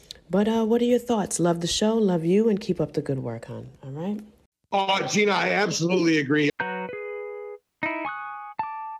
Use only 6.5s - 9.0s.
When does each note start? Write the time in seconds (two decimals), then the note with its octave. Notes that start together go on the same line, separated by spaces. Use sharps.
6.60 F#3 F#4 B4 A#5 G6
6.89 G#4 B4
7.83 D#4 E4
8.05 G#5 C#6 D#6 F#6
8.59 A5 D6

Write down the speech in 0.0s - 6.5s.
But uh, what are your thoughts? Love the show, love you, and keep up the good work, hon. All right? Oh, Gina, I absolutely agree.